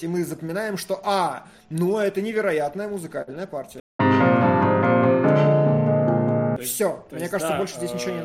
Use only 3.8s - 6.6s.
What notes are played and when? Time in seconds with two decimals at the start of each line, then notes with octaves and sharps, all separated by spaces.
3.99 G#2 C3
4.20 A#2 F3
4.41 G2 F3
4.62 G#2 F3
4.83 A#2 F3
5.03 C3 F3
5.24 D3 G#3
5.45 G#3
5.66 A#2
5.87 G#3
6.08 A#2
6.28 G#3